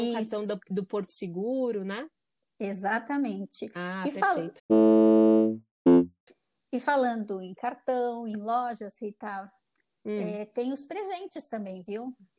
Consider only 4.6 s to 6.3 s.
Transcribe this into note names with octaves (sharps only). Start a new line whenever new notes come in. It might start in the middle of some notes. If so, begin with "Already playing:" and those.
A2
F2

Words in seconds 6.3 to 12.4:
Fal e falando em cartão, em lojas e tal, hum. é, tem os presentes também, viu?